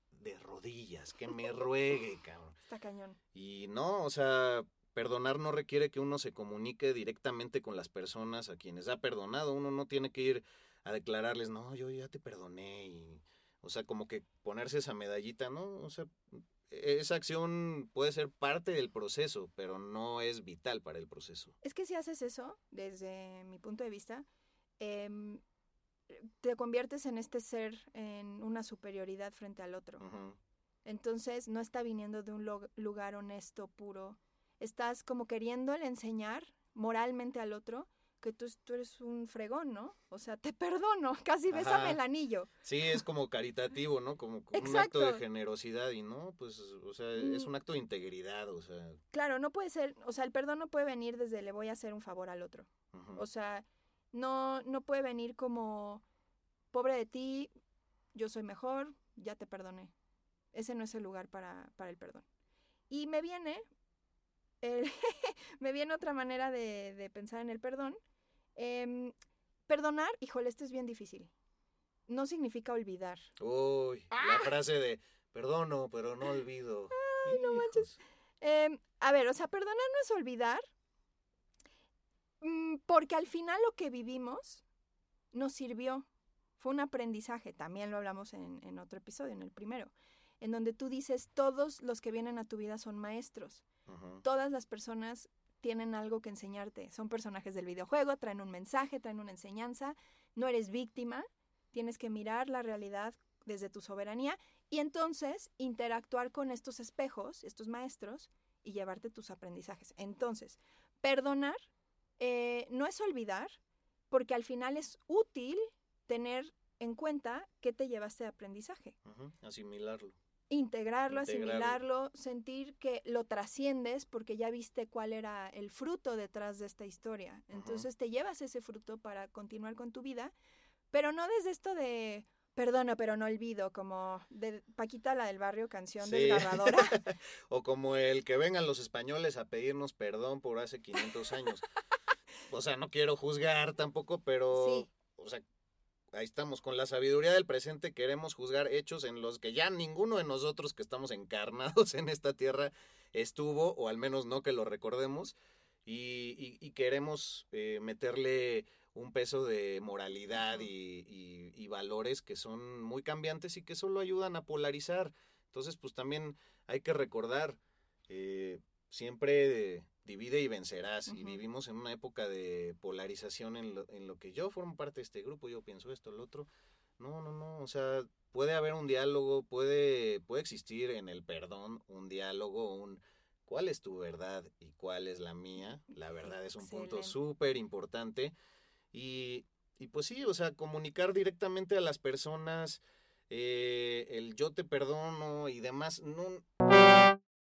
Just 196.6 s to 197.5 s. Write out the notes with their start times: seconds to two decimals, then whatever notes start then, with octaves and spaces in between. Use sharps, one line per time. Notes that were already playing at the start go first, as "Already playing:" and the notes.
Already playing: B2 F#3
196.70 G3 G4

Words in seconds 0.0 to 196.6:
de rodillas, que me ruegue, cabrón. Está cañón. Y no, o sea, perdonar no requiere que uno se comunique directamente con las personas a quienes ha perdonado. Uno no tiene que ir a declararles, no, yo ya te perdoné. Y, o sea, como que ponerse esa medallita, ¿no? O sea, esa acción puede ser parte del proceso, pero no es vital para el proceso. Es que si haces eso, desde mi punto de vista, em, te conviertes en este ser en una superioridad frente al otro. Entonces no está viniendo de un lugar honesto, puro. Estás como queriéndole enseñar moralmente al otro que tú, tú eres un fregón, ¿no? O sea, te perdono, casi Ajá. bésame el anillo. Sí, es como caritativo, ¿no? Como un acto de generosidad y no, pues, o sea, es Mm. un acto de integridad, o sea. Claro, no puede ser, o sea, el perdón no puede venir desde le voy a hacer un favor al otro. O sea, no, no puede venir como, pobre de ti, yo soy mejor, ya te perdoné. Ese no es el lugar para, para el perdón. Y me viene, el- me viene otra manera de, de pensar en el perdón. Em, perdonar, híjole, esto es bien difícil. No significa olvidar. Uy, ¡Ah! la frase de perdono, pero no olvido. Ay, no manches. Em, a ver, o sea, perdonar no es olvidar, mm, porque al final lo que vivimos nos sirvió. Fue un aprendizaje, también lo hablamos en, en otro episodio, en el primero, en donde tú dices, todos los que vienen a tu vida son maestros, todas las personas tienen algo que enseñarte, son personajes del videojuego, traen un mensaje, traen una enseñanza, no eres víctima, tienes que mirar la realidad desde tu soberanía y entonces interactuar con estos espejos, estos maestros, y llevarte tus aprendizajes. Entonces, perdonar eh, no es olvidar, porque al final es útil tener en cuenta qué te llevaste de aprendizaje. Asimilarlo. Integrarlo, asimilarlo, sentir que lo trasciendes porque ya viste cuál era el fruto detrás de esta historia. Entonces te llevas ese fruto para continuar con tu vida, pero no desde esto de perdono pero no olvido, como de Paquita la del barrio, canción Sí. desgarradora. O como el que vengan los españoles a pedirnos perdón por hace 500 años. O sea, no quiero juzgar tampoco, pero, Sí. o sea, ahí estamos, con la sabiduría del presente queremos juzgar hechos en los que ya ninguno de nosotros que estamos encarnados en esta tierra estuvo, o al menos no que lo recordemos, y, queremos eh, meterle un peso de moralidad y, valores que son muy cambiantes y que solo ayudan a polarizar. Entonces, pues también hay que recordar, eh, siempre divide y vencerás. Y vivimos en una época de polarización en lo, en lo que yo formo parte de este grupo, yo pienso esto, el otro. No, no, no, o sea, puede haber un diálogo, puede, puede existir en el perdón un diálogo, un cuál es tu verdad y cuál es la mía. La verdad es un punto súper importante. Y, y, pues sí, o sea, comunicar directamente a las personas, eh, el yo te perdono y demás, no,